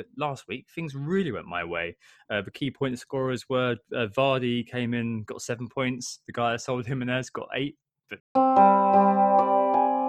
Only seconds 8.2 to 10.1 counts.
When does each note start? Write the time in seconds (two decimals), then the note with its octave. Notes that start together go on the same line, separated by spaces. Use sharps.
8.35 C4
8.56 G3
8.93 G3
9.39 D5
9.74 G#5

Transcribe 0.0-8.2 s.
that last week things really went my way. Uh, the key point scorers were uh, Vardy came in, got seven points. The guy that sold Jimenez got eight, but